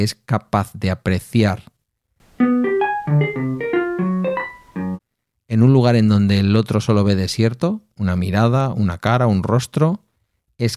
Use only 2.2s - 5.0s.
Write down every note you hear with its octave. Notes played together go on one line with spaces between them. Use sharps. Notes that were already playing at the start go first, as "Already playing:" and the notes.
B3
G4
G#5
D3
G#4
C3
A#4
F4
F#3
C5
B5
F#2